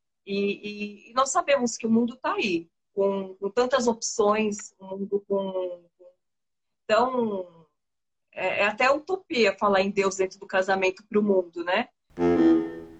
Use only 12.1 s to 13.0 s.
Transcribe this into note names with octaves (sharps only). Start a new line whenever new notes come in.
F2
E2